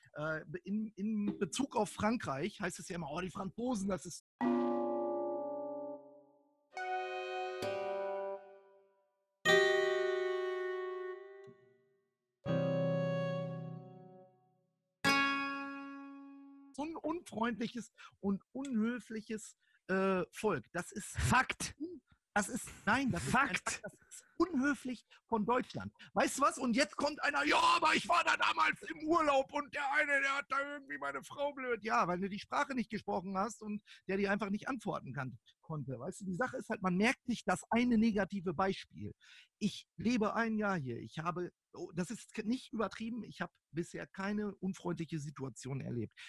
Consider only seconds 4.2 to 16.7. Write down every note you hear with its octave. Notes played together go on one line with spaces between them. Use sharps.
C#3 B3 D4 F4 G#5
F#4 C5 D#5 F#5
G3
F#4 G4 D#5
C3 E3 F#3 G3 C4 C#5
C#4 C#5 G#5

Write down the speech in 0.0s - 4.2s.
Äh, in, in Bezug auf Frankreich heißt es ja immer, oh, die Franzosen, das ist